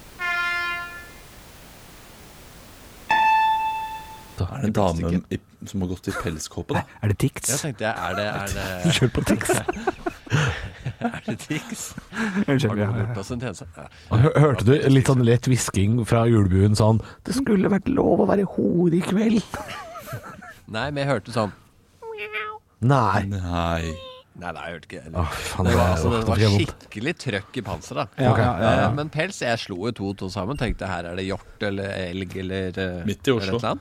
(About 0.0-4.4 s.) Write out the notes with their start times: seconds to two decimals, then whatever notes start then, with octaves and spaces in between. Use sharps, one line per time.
0.20 F4
3.11 A5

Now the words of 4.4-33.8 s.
Er det en dame i, som har gått i pelskåpe, da? Er det Tix? Ja, tenkte jeg, er det, er det, Kjør på Tix. er det Tix? Unnskyld. Ja. Hør- Hørte du litt sånn lett hvisking fra julebuen sånn Det skulle vært lov å være hore i kveld. Nei, men jeg hørte sånn Nei. Nei. Nei, nei, jeg hørte ikke. Å, faen, det, det var, altså, det var skikkelig trøkk i panseret. da. Ja, ja, ja, ja. Eh, Men pels, jeg slo jo to og to sammen. Tenkte her er det hjort eller elg eller eh, Midt i Oslo.